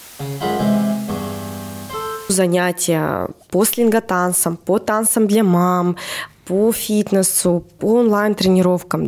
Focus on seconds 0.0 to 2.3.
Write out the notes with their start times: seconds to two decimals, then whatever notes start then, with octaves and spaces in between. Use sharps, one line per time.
0.20 C#3
0.40 F#2 G#3 F4 F#5 B5
0.59 C3 E3 G#3
1.08 E2 G2 C#6
1.90 A4 C5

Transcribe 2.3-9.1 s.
занятия по слинготанцам, по танцам для мам, по фитнесу, по онлайн-тренировкам,